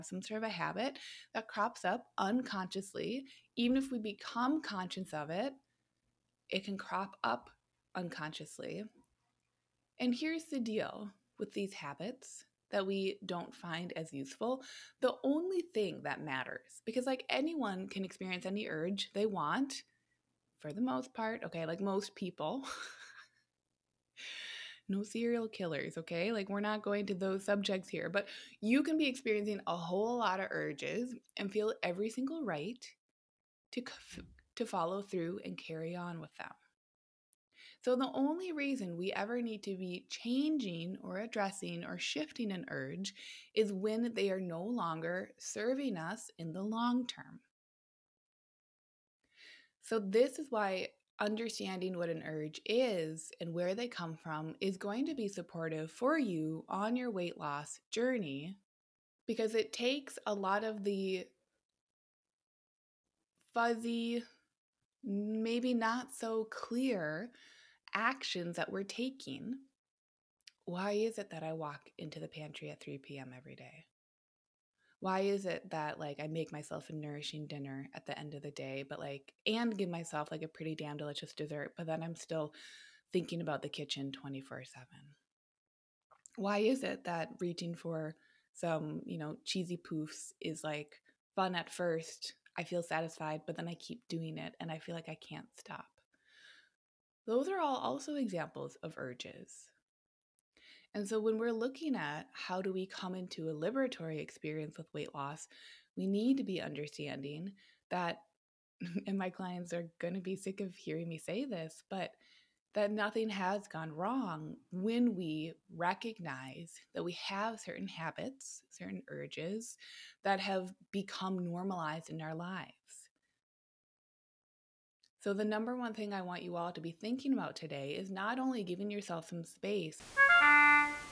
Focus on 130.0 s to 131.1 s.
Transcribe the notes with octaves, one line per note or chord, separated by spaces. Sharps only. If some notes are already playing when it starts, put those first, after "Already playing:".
C#5
F5
D4